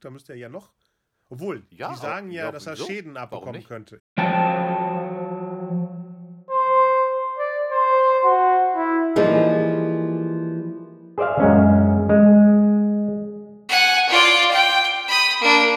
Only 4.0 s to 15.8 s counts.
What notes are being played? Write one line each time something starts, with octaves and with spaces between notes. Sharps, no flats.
F3 F#3 G5 A5
C5
D5
C5
F#4
E4
E3 F3 G3 A#3 D#4 G#4
G#4 C5 D5 E5 F5
F#2 G#3 C#4
G#3
F#5 G#5
F4 D5
G5
B5 D#6
A#3 D4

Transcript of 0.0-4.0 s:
Da müsste er ja noch. Obwohl, ja, die sagen ja, dass er Schäden abbekommen könnte.